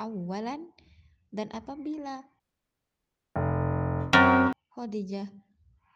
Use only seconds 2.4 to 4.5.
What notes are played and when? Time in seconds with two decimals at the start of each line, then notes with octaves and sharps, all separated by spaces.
3.36 F1
4.13 F#2 C4